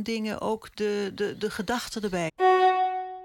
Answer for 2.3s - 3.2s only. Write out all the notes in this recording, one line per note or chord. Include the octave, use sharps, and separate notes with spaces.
F#4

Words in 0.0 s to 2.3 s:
dingen ook de, de, de gedachten erbij.